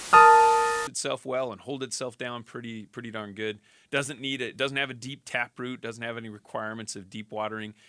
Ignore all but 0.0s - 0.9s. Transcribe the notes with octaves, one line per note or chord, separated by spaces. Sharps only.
A#4 A5 D#6 F6